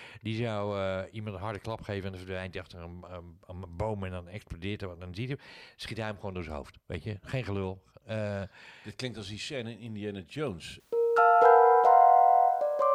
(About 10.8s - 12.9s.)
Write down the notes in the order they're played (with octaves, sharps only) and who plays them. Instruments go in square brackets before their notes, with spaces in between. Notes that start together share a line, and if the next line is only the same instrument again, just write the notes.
[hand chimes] A#4
F5 A5 E6 F6
A#4 B4 F#5 G#5 B5 G6
B4 D#5 F5 F#5 A#5 C6
D5
C#5 C6 D6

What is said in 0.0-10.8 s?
die zou eh, iemand een harde klap geven en dan verdwijnt hij achter een, een, een boom en dan explodeert er wat. Dan ziet hij, schiet hij hem gewoon door zijn hoofd, weet je. Geen gelul. Eh, Dit klinkt als die scène in Indiana Jones.